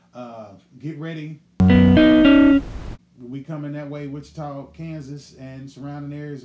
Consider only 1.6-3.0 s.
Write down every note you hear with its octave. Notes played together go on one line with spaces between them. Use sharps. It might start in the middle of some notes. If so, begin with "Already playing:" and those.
Already playing: F#2
B3
D#4
C#4